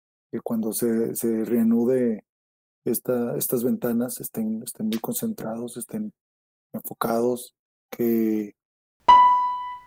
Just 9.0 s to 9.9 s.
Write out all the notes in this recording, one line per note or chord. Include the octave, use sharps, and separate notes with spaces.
B5